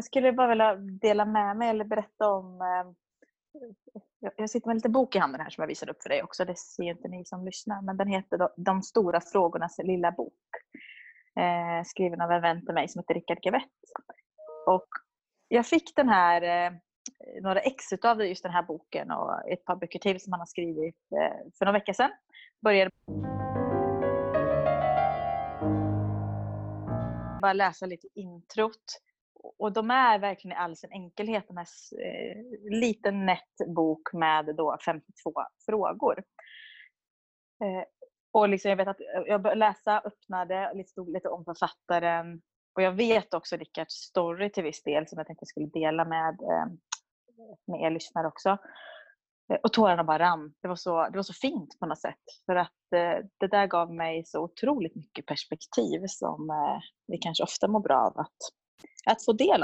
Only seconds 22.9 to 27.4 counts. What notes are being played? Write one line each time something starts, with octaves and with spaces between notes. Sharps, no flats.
G#1 G2 D#3
C4
C4
B3 C#4
F4 G4
B4 C#5
D2 D3 C#5 D#5
D5 E5
D#5 F5
E5 F#5
F5 G5
G#1 G#2 D#3
A#1 A#2